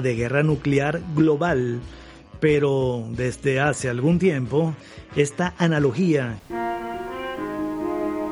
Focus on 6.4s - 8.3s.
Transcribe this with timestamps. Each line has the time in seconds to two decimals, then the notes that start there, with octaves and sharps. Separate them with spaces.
6.50 A#3 F4
6.79 A#3
6.94 F#4
7.09 C4
7.38 G#3 D#4
7.59 D#4
7.81 G#3 F4
8.03 D#4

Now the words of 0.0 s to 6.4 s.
de guerra nuclear global, pero desde hace algún tiempo esta analogía